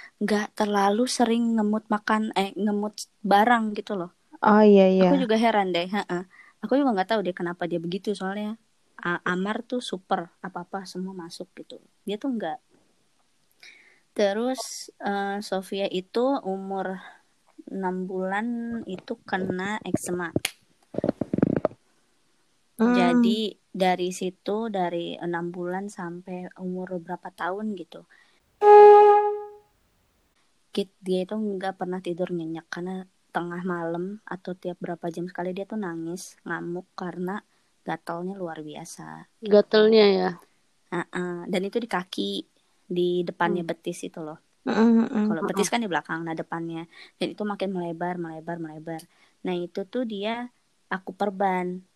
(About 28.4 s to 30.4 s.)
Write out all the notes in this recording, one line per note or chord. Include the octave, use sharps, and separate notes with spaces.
G#4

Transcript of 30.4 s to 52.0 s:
Kit dia itu nggak pernah tidur nyenyak karena tengah malam atau tiap berapa jam sekali dia tuh nangis ngamuk karena gatalnya luar biasa gatelnya ya uh -uh. dan itu di kaki di depannya hmm. betis itu loh uh, uh, kalau betis kan di belakang nah depannya dan itu makin melebar melebar melebar nah itu tuh dia aku perban